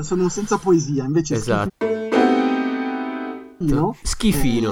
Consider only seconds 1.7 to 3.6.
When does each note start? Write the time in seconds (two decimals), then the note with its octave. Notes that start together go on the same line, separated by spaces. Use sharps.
1.81 A3
2.12 A3 B3 C4 D#4 F#4 G4